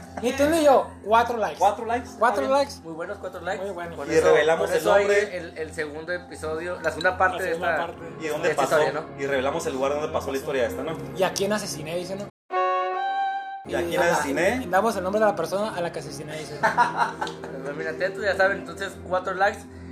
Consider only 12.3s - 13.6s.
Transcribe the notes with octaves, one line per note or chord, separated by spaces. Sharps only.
F#4 C#5
G5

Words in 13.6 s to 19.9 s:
¿Y a quién ajá, asesiné? y damos el nombre de la persona a la que asesiné, dicen. Pues mira, atentos, ya saben, entonces cuatro likes